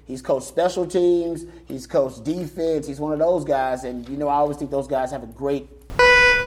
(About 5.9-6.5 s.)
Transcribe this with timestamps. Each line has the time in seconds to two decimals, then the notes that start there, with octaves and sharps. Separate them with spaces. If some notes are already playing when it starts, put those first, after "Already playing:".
5.99 B4